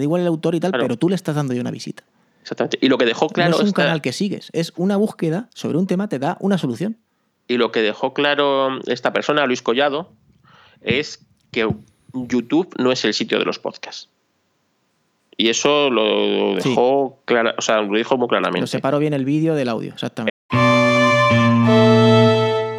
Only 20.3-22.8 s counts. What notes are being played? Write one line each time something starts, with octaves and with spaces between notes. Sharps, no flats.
B2 D5 C6
A#2
A4 E5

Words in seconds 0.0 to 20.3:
igual el autor y tal, Claro. pero tú le estás dando ya una visita. Exactamente. Y lo que dejó claro no es un esta- canal que sigues, es una búsqueda sobre un tema, te da una solución. Y lo que dejó claro esta persona, Luis Collado, es que YouTube no es el sitio de los podcasts. Y eso lo Sí. dejó clara, o sea, lo dijo muy Lo claramente. separo bien el vídeo del audio, exactamente.